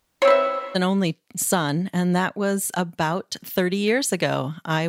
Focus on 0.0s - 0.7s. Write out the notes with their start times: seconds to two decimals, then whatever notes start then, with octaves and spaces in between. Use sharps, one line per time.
0.22 C#5
0.25 C4
0.27 B4
0.30 E5